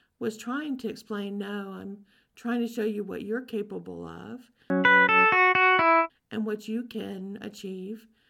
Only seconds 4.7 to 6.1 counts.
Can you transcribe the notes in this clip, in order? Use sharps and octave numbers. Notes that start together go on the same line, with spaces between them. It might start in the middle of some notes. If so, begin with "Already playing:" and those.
Already playing: F#3 C#4
B4
A4
F#4
F#4
E4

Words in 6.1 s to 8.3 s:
and what you can achieve.